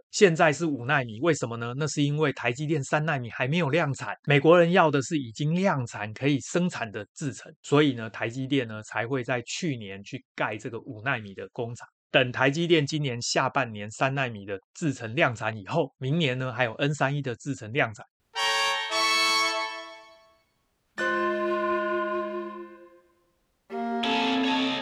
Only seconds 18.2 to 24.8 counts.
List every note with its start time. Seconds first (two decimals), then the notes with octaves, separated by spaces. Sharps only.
18.35 A4 C#5 G5 A#5
18.91 E4 A4 E5 C#6
20.98 G#3 F4 C5 F#6 A6
23.71 A#3 G4
24.04 C4 C#4 E4 A4
24.44 C#5 D#5